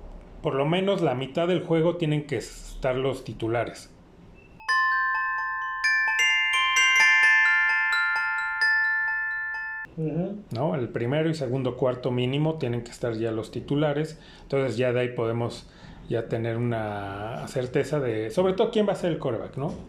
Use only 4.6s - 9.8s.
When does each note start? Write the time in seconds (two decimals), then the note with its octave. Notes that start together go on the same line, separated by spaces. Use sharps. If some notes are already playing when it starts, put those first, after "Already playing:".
Already playing: A5
4.69 C6 A6
4.92 G6
5.15 A5
5.38 A5
5.62 C6
5.84 G6 A6 D7
6.08 A5
6.19 C7 F7
6.30 A5
6.53 C6 D7 G7
6.76 G6 C7 F7
6.96 C7
6.99 A5 A6 D7
7.23 A5 A6
7.45 F6
7.69 A5
7.93 F6
8.16 A5
8.38 F6
8.61 A5 A6
8.84 F6
9.08 A5
9.31 F6
9.54 A5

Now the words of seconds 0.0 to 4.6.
por lo menos la mitad del juego tienen que estar los titulares.